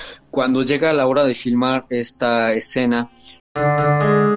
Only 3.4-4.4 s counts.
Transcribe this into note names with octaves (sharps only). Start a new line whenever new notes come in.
D3
D3
G#3